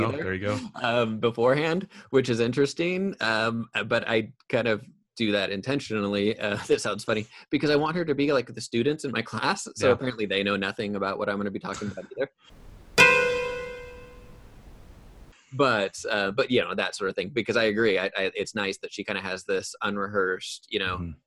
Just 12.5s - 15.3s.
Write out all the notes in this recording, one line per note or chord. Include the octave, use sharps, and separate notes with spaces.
B4 C5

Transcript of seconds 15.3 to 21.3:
But uh, but you know that sort of thing because I agree. I, I, it's nice that she kind of has this unrehearsed, you know, Mhm.